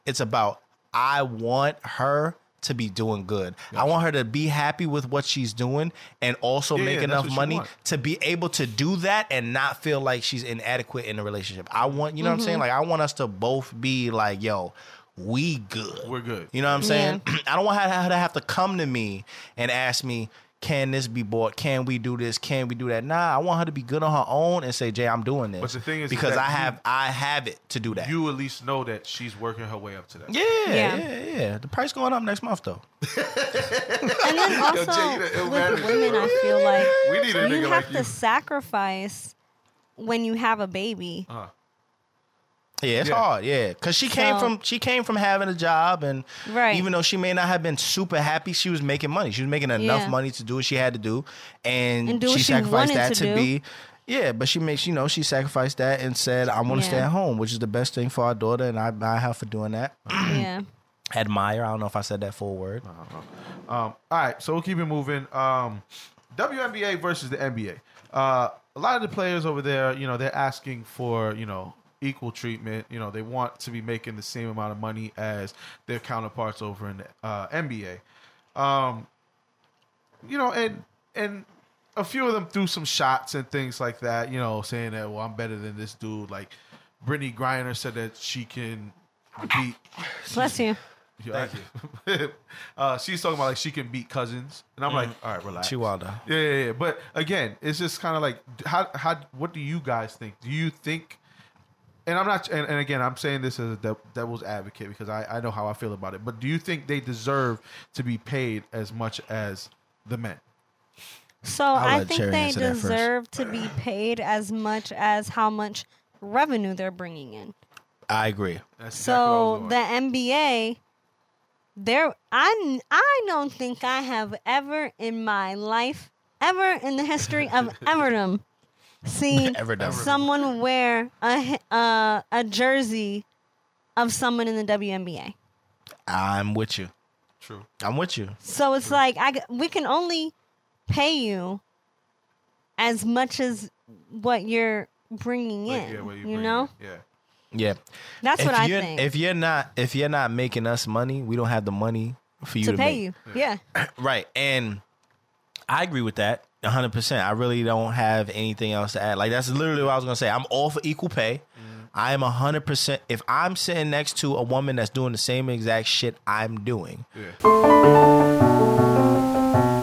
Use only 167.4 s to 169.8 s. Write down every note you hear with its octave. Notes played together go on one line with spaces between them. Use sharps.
A3 C6
D4
B5
D3
A5
D4
D4
B2
A3
B2
C4
C4
C4
B2